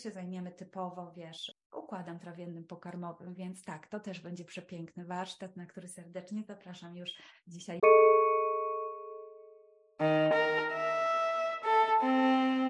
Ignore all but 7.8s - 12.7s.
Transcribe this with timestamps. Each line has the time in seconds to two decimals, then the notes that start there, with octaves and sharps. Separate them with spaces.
7.83 G#4 A4 D#5 C#6 C#7 D#7
10.00 D#3
10.33 A#4
10.74 E5
11.64 A4
12.02 C4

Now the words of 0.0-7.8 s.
się zajmiemy typowo, wiesz, układem trawiennym pokarmowym, więc tak, to też będzie przepiękny warsztat, na który serdecznie zapraszam już dzisiaj,